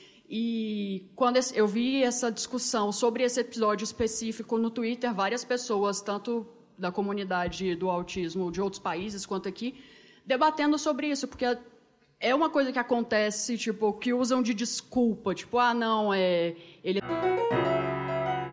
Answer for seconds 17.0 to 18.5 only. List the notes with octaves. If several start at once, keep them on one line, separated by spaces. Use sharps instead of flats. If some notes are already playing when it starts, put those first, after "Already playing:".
Already playing: C#2 B2 F#3
E4
F#4
A#4
C#2 C#3 F#3 D#5
E5
E5
E5
F#5